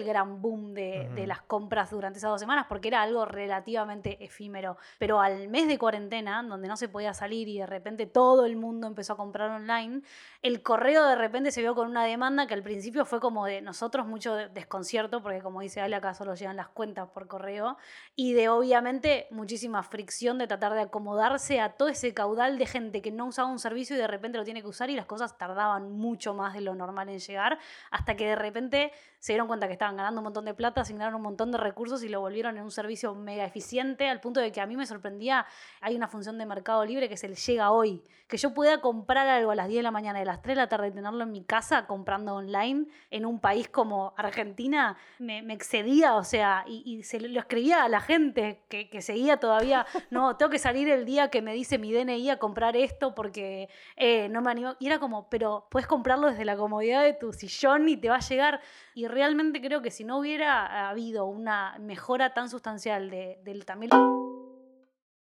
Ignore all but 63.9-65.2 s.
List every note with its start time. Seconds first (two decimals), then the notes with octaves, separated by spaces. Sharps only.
63.91 C4 G4 B4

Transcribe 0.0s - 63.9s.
gran boom de, de las compras durante esas dos semanas porque era algo relativamente efímero. Pero al mes de cuarentena, donde no se podía salir y de repente todo el mundo empezó a comprar online, el correo de repente se vio con una demanda que al principio fue como de nosotros mucho de- desconcierto, porque como dice Ale, acá solo llegan las cuentas por correo, y de obviamente muchísima fricción de tratar de acomodarse a todo ese caudal de gente que no usaba un servicio y de repente lo tiene que usar y las cosas tardaban mucho más de lo normal en llegar, hasta que de repente se dieron cuenta que estaban ganando un montón de plata, asignaron un montón de recursos y lo volvieron en un servicio mega eficiente, al punto de que a mí me sorprendía, hay una función de Mercado Libre que es el llega hoy, que yo pueda comprar algo a las 10 de la mañana y a las 3 de la tarde y tenerlo en mi casa comprando online en un país como Argentina, me excedía, o sea, y, se lo escribía a la gente que, que seguía todavía, no, tengo que salir el día que me dice mi DNI a comprar esto porque eh, no me animo. Y era como, pero puedes comprarlo desde la comodidad de tu sillón y te va a llegar. Y realmente creo que si no hubiera habido una mejora tan sustancial de, de también